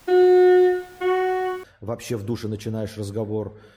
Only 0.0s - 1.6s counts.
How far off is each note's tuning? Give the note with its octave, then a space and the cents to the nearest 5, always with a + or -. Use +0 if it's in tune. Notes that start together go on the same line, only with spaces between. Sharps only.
F#4 -30
F#4 +5